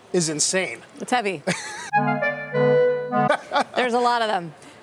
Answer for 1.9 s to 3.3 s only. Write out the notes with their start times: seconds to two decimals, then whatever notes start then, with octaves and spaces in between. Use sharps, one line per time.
1.93 D3 G#3 B3 G#5
2.08 F5
2.22 D5
2.52 D3 G#3 B3 B4
3.10 D3 G#3 B3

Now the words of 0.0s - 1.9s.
is insane. It's heavy.